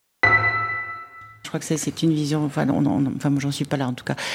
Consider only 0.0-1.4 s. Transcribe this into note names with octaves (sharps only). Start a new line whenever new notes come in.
E6 B6